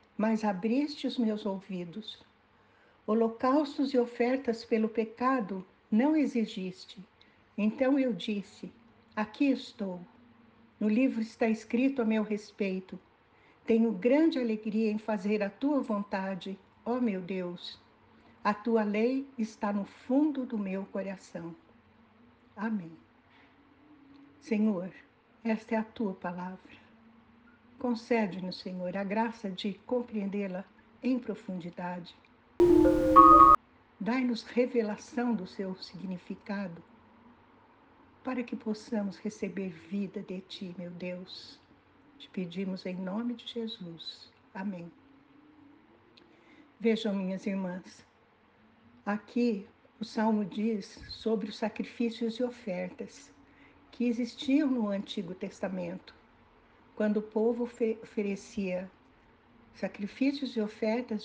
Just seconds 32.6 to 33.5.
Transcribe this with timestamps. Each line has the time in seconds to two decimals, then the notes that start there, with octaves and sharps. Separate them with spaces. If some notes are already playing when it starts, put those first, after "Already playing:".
Already playing: F4
32.70 D#4
32.85 C5
33.01 D#4
33.16 E4 C#6 D#6
33.32 D5
33.39 C#6 D#6